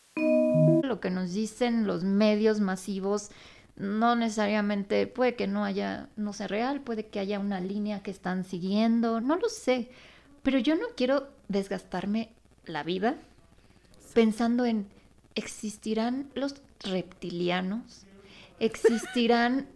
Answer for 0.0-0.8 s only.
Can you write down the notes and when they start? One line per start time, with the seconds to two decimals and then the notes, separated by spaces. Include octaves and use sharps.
0.17 B3 D#4 D#5
0.54 D#3
0.68 E4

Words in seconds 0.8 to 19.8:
lo que nos dicen los medios masivos no necesariamente puede que no haya, no sea real, puede que haya una línea que están siguiendo, no lo sé, pero yo no quiero desgastarme la vida pensando en existirán los reptilianos, existirán